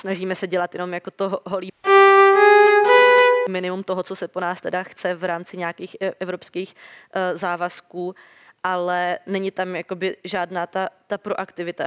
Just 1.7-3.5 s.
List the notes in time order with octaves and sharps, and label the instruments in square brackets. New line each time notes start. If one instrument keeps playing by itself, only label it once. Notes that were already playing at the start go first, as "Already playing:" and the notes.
[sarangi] G4
G#4
B4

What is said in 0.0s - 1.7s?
snažíme se dělat jenom jako to holý